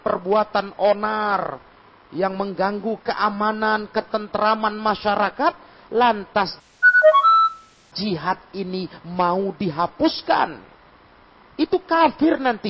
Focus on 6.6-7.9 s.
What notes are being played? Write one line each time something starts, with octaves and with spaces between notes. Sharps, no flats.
F#6
F#6
D#5
C#6
E6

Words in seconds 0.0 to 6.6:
perbuatan onar yang mengganggu keamanan, ketentraman masyarakat, lantas